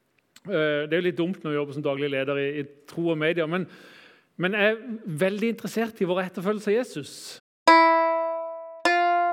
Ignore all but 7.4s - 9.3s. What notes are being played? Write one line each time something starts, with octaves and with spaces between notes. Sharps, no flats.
E4
F4